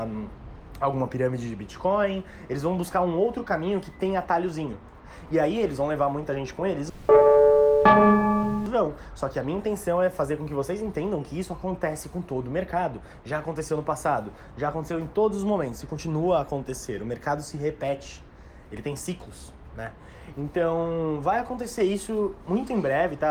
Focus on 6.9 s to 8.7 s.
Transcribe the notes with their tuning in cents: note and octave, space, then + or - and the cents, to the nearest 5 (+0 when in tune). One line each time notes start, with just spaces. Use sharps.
A4 -25 D5 -20
G#3 +0 A5 -45 D6 -20